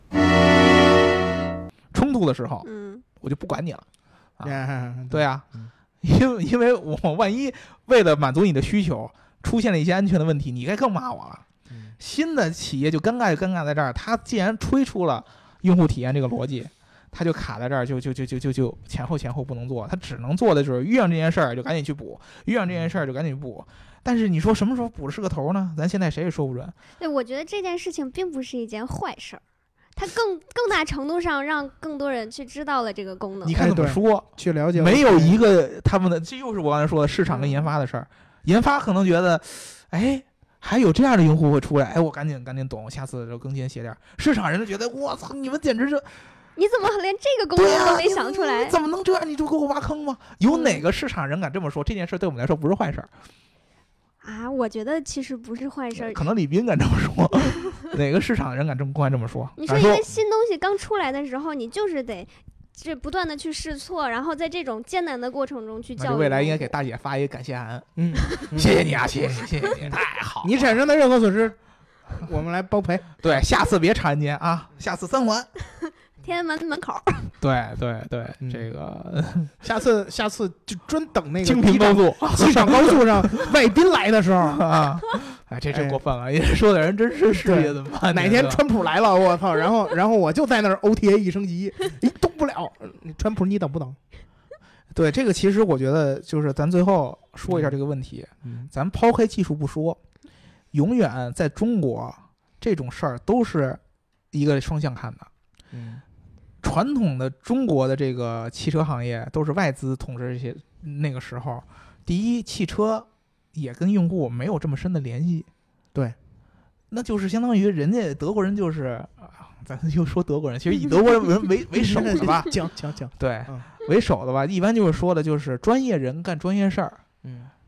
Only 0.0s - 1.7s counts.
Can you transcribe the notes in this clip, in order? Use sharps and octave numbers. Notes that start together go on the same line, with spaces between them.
F2 D4 F#4 A#4 E5